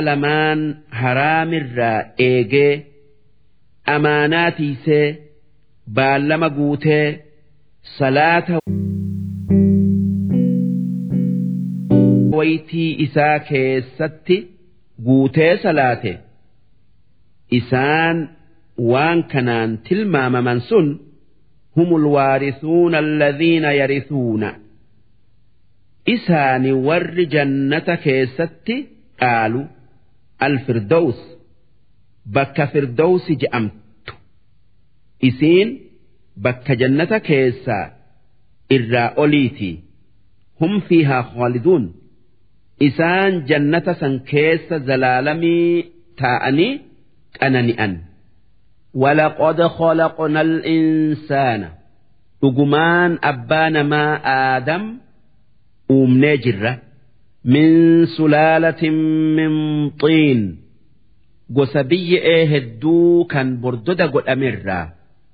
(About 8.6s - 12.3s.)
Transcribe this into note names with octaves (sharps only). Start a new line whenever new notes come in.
G2 E3 G3
G2 E3 G3
C#3 F#3 B3
C#3 F#3 B3
B2 G3 B3 D4 F#4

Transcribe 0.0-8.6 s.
lamaan haraamirraa eegee amaanaa tiisee baallama guutee salaata